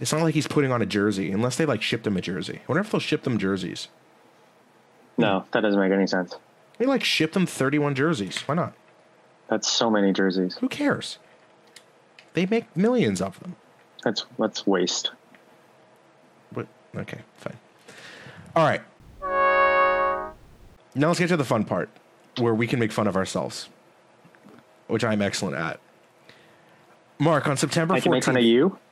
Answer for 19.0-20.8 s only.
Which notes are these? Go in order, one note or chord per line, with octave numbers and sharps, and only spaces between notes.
G#3 D#4 F#4 C#5